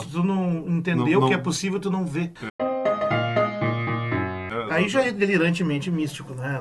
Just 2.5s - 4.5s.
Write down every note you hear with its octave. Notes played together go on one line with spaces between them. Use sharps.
C4 D#5
G#3 D#5
D#5
A#2 F5
G#3 D#5
A#2
A#2
F#2